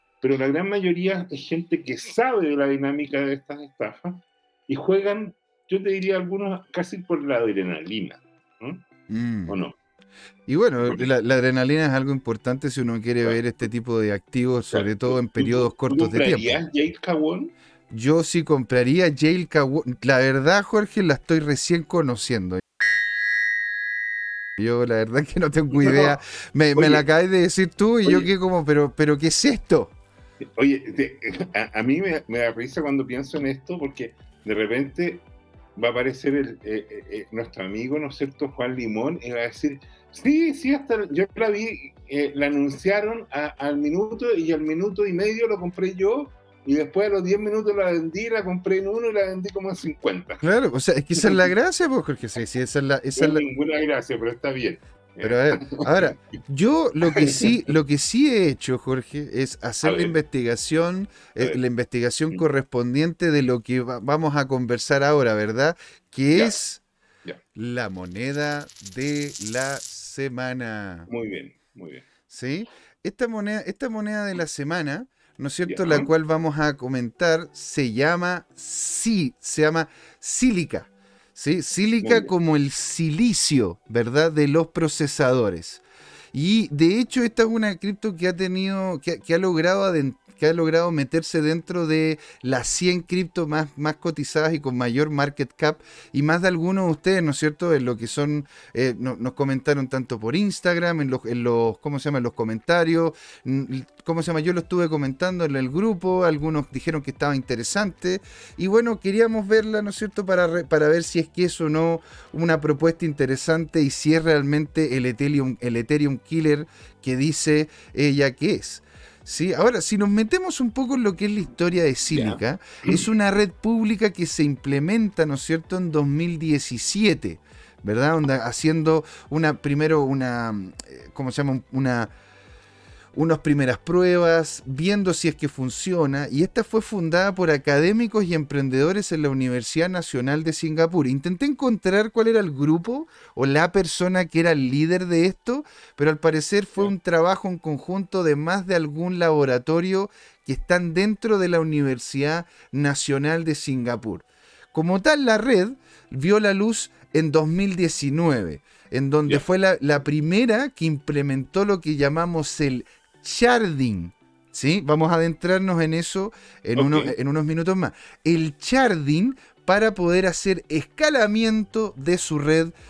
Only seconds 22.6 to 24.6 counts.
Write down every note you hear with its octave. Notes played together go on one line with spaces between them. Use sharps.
G#6 A#6 B6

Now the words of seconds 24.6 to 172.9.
Yo la verdad que no tengo idea. Me, la acabas de decir tú y yo que como, pero, pero ¿qué es esto? Oye, a, mí me, da risa cuando pienso en esto porque de repente va a aparecer el, eh, eh, eh, nuestro amigo, ¿no es cierto?, Juan Limón, y va a decir, Sí, sí, hasta yo la vi, eh, la anunciaron al minuto y al minuto y medio lo compré yo y después a los 10 minutos la vendí, la compré en uno y la vendí como en 50. Claro, o sea, es que esa es la gracia, pues, Jorge, sí, sí, esa es la... Esa no es la... ninguna gracia, pero está bien. Pero a ver, ahora, yo lo que sí, lo que sí he hecho, Jorge, es hacer la investigación, eh, la investigación correspondiente de lo que vamos a conversar ahora, ¿verdad? Que es la moneda de la semana. Muy bien, muy bien. ¿Sí? Esta moneda, esta moneda de la semana, ¿no es cierto? La cual vamos a comentar se llama sí, se llama sílica. ¿Sí? Sílica como el silicio, ¿verdad? De los procesadores. Y de hecho, esta es una cripto que ha tenido, que, que ha logrado adentrar que ha logrado meterse dentro de las 100 cripto más, más cotizadas y con mayor market cap. Y más de algunos de ustedes, ¿no es cierto? En lo que son, eh, nos comentaron tanto por Instagram, en los, en los, ¿cómo se llama? En los comentarios. ¿Cómo se llama? Yo lo estuve comentando en el grupo. Algunos dijeron que estaba interesante. Y bueno, queríamos verla, ¿no es cierto? Para, para ver si es que es o no una propuesta interesante y si es realmente el Ethereum, el Ethereum Killer que dice ella que es. ¿Sí? Ahora, si nos metemos un poco en lo que es la historia de Silica, es una red pública que se implementa, ¿no es cierto?, en 2017, ¿verdad? haciendo una, primero una, eh, ¿cómo se llama? Una unas primeras pruebas, viendo si es que funciona, y esta fue fundada por académicos y emprendedores en la Universidad Nacional de Singapur. Intenté encontrar cuál era el grupo o la persona que era el líder de esto, pero al parecer fue un trabajo en conjunto de más de algún laboratorio que están dentro de la Universidad Nacional de Singapur. Como tal, la red vio la luz en 2019, en donde fue la, la primera que implementó lo que llamamos el sharding. ¿sí? Vamos a adentrarnos en eso en, en unos minutos más. El sharding para poder hacer escalamiento de su red,